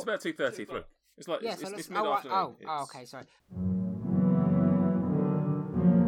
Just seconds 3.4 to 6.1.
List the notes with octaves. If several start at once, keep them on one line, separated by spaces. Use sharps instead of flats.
A1 F#2
F#1 E3 F#3 B3
D3 D#3 F#3
E2 C#3 F3 F#3 A#3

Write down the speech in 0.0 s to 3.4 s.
it's about two thirty-three. It's like Yeah, it's, so it's, it's Oh, mid-afternoon. oh, oh, It's- okay, sorry.